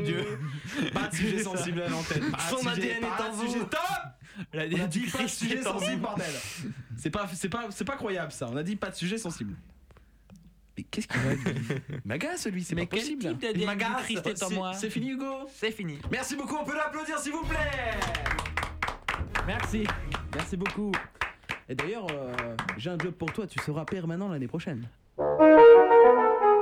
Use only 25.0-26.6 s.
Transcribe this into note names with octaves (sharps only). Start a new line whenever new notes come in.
D2
D#4
A#4
F#4
A#4
B3
A4
G#4